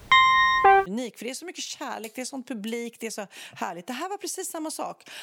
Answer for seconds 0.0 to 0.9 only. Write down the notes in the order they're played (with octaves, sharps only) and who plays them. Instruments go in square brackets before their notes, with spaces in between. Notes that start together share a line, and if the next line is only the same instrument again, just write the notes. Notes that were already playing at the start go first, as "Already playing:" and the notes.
[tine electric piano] C6 [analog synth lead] A#6
[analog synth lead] G4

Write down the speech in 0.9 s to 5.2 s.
unik för det är så mycket kärlek, det är sån publik, det är så härligt. Det här var precis samma sak.